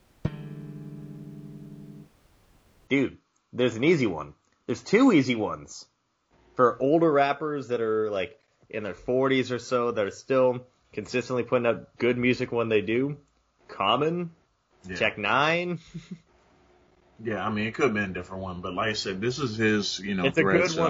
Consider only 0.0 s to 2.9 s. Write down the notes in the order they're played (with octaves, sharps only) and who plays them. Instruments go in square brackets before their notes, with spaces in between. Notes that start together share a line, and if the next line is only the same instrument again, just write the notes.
[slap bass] D3 E3 G3 G#3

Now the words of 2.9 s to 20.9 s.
Dude, there's an easy one. There's two easy ones for older rappers that are like in their 40s or so that are still consistently putting out good music when they do. Common, yeah. N9ne. yeah, I mean, it could have been a different one, but like I said, this is his, you know, it's a good so.